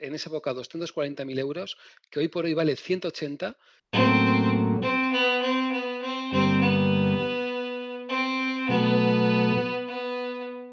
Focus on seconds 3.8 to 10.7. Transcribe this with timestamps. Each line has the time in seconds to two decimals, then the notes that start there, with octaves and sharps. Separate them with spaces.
3.93 A2 F#3 A#3 C4 C#4
4.83 C4
5.12 B3
5.42 C4
5.71 B3
6.02 C4
6.32 G2 D3 G3 A#3 C4
6.61 B3
8.09 C4
8.68 B2 F#3 A3 B3
9.88 B3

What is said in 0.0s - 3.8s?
en esa época 240.000 euros, que hoy por hoy vale 180